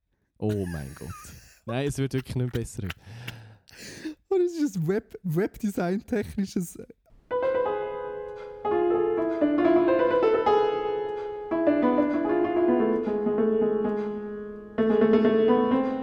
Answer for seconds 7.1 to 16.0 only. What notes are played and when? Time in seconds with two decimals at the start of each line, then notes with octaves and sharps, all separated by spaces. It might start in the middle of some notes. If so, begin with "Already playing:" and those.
7.31 B4
7.42 C5
7.54 B4
7.65 G#4
8.65 G#4
8.71 F4
8.90 A4
8.94 G#4
9.17 E4
9.41 D4
9.58 F4
9.65 E4
9.76 E4
9.88 C5
9.99 B4
10.11 B4
10.23 A4
10.34 A4
10.46 G#4
11.51 E4
11.67 D4
11.82 B3
11.98 D4
12.14 E4
12.25 G#4
12.29 F4
12.44 F4
12.56 E4
12.68 B3
12.80 A3
13.07 G#3
13.26 G#3
13.38 A3
13.61 G#3
13.84 G#3
14.78 A3
14.90 G#3
15.01 A3
15.13 A3
15.25 A3
15.48 B3
15.71 C4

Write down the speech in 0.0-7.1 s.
Oh mein Gott. Nein, es wird wirklich nicht besser. Und es ist ein Web Webdesign-technisches